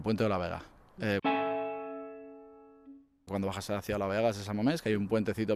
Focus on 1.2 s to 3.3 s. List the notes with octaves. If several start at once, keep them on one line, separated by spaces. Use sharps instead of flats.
C#4 A4 E5 G#5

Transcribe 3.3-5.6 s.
cuando bajas hacia La Vega, es San Mamés, que hay un puentecito